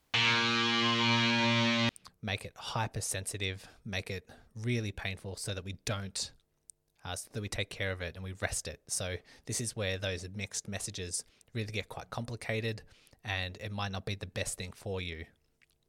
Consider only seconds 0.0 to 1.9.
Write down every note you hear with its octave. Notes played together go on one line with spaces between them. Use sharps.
A#2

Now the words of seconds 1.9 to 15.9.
make it hypersensitive, make it really painful so that we don't uh, so that we take care of it and we rest it. So this is where those mixed messages really get quite complicated, and it might not be the best thing for you.